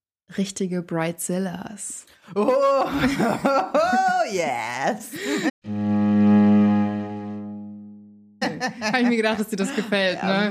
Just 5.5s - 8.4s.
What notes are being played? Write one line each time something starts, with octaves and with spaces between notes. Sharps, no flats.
G#2 G#3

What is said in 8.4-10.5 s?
Habe ich mir gedacht, dass dir das gefällt, Ja, ne?